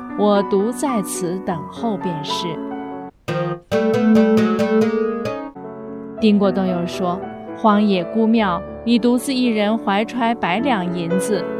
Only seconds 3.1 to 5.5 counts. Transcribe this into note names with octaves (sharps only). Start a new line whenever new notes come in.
D#3 F3
G3 A3
A3 B3
G3 A3
F#3 G#3
G3 A3
G#3 A#3
C#4 D#4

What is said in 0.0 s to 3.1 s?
我独在此等候便是。